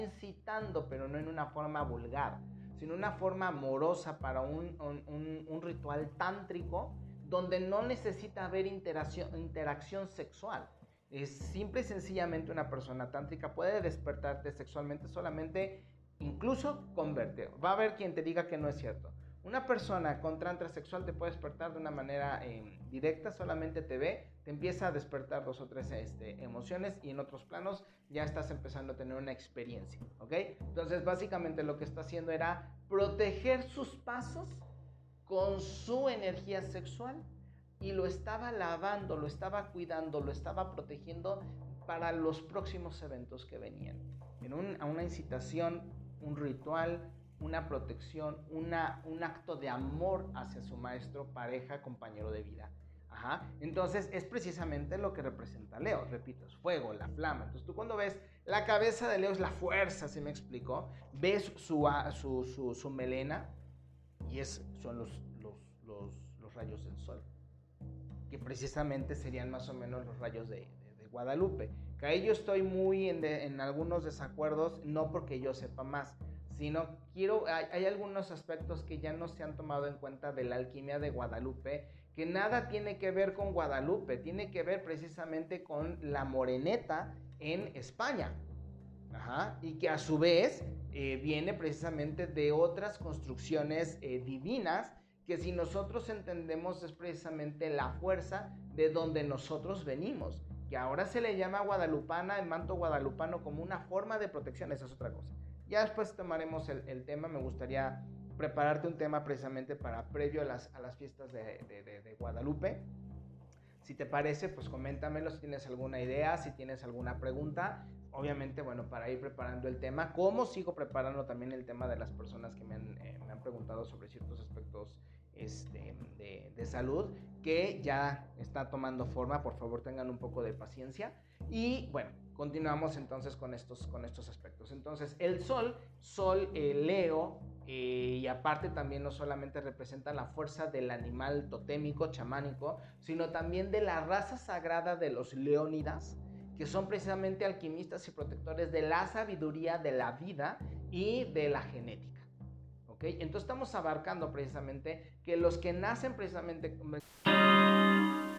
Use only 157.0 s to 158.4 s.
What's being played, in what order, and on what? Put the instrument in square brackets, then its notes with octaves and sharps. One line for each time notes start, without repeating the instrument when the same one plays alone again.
[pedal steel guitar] G3 C#4 D#4 F4 D#5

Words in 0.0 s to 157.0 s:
incitando, pero no en una forma vulgar, sino una forma amorosa para un, un ritual tántrico donde no necesita haber interacción sexual es simple y sencillamente una persona tántrica puede despertarte sexualmente solamente, incluso con verte. Va a haber quien te diga que no es cierto. Una persona con tantra sexual te puede despertar de una manera em, directa, solamente te ve, te empieza a despertar dos o tres este, emociones y en otros planos ya estás empezando a tener una experiencia, ¿ok? Entonces básicamente lo que está haciendo era proteger sus pasos con su energía sexual y lo estaba lavando, lo estaba cuidando, lo estaba protegiendo para los próximos eventos que venían. En una incitación, un ritual, una protección, un acto de amor hacia su maestro, pareja, compañero de vida. Ajá. Entonces es precisamente lo que representa Leo. Repito, es fuego, la flama. Entonces tú cuando ves la cabeza de Leo es la fuerza, ¿se me explicó? Ves su, melena y son los rayos del sol que precisamente serían más o menos los rayos de, Guadalupe. Que ahí yo estoy muy en, algunos desacuerdos, no porque yo sepa más, sino quiero, hay, algunos aspectos que ya no se han tomado en cuenta de la alquimia de Guadalupe, que nada tiene que ver con Guadalupe, tiene que ver precisamente con la moreneta en España. y que a su vez eh, viene precisamente de otras construcciones eh, divinas que si nosotros entendemos es precisamente la fuerza de donde nosotros venimos, que ahora se le llama guadalupana, el manto guadalupano como una forma de protección, esa es otra cosa. Ya después tomaremos el, tema, me gustaría prepararte un tema precisamente para previo a las, a las fiestas de, de Guadalupe. Si te parece, pues coméntamelo si tienes alguna idea, si tienes alguna pregunta obviamente, bueno, para ir preparando el tema, como sigo preparando también el tema de las personas que me han, eh, preguntado sobre ciertos aspectos este, de, salud, que ya está tomando forma, por favor tengan un poco de paciencia. Y bueno, continuamos entonces con estos, con estos aspectos. Entonces, el sol, sol eh, Leo, eh, y aparte también no solamente representa la fuerza del animal totémico, chamánico, sino también de la raza sagrada de los leónidas, que son precisamente alquimistas y protectores de la sabiduría, de la vida y de la genética. ¿ok? Entonces estamos abarcando precisamente que los que nacen precisamente,